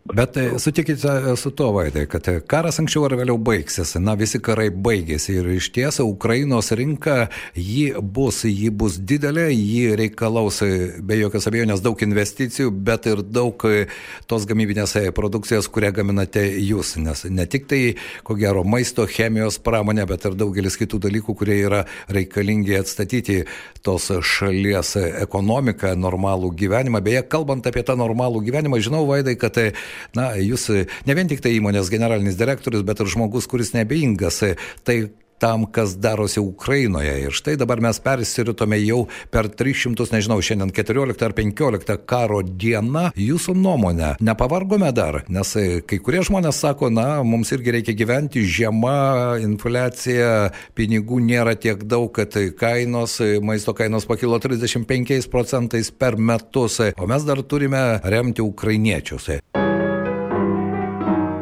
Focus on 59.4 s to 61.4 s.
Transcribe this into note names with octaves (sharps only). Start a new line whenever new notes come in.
F#2 C#3 E3 G3 C#5
C#5
B4
G2 E3 G3 F4
F#4
G4
F#4
E4
F#2 D#3 F#3 D#4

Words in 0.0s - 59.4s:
Bet tai sutikite su to, Vaidai, kad karas anksčiau ar vėliau baigsis. Na, visi karai baigėsi ir iš tiesų Ukrainos rinka, ji bus, ji bus didelė, ji reikalaus be jokios abejonės daug investicijų, bet ir daug tos gamybinės produkcijos, kurią gaminate jūs. Nes ne tik tai, ko gero, maisto, chemijos pramonė, bet ir daugelis kitų dalykų, kurie yra reikalingi reikalingi atstatyti tos šalies ekonomiką, normalų gyvenimą. Beje, kalbant apie tą normalų gyvenimą, žinau, Vaidai, kad na, jūs ne vien tik tai įmonės generalinis direktorius, bet ir žmogus, kuris nebeingas. Tai tam, kas darosi Ukrainoje. Ir štai dabar mes persiritome jau per 300, nežinau, šiandien 14 ar 15 karo diena. Jūsų nuomonė, nepavargome dar, nes kai kurie žmonės sako, na, mums irgi reikia gyventi, žiema, infliacija, pinigų nėra tiek daug, kad kainos, maisto kainos pakilo 35 procentais per metus, o mes dar turime remti ukrainiečius.